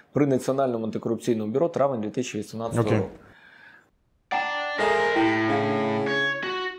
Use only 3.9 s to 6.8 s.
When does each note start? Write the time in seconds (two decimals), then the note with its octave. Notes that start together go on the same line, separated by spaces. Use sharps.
4.32 D5 F#5 G5 A5 A#5
4.79 G#3 A4 A#4 C5 E5 A#5
5.16 A2 E4 G4
5.48 C#3 D4 F5
6.07 C#5
6.43 F#4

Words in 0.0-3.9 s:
при Національному антикорупційному бюро травень 2018 okay. року.